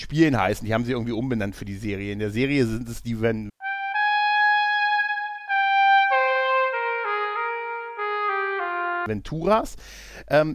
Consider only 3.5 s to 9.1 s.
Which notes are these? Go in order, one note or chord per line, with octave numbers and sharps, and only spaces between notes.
G5
G#5
G5
C5
A#4
G#4
A#4
G#4
G4
F4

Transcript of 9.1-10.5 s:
Venturas. Ähm,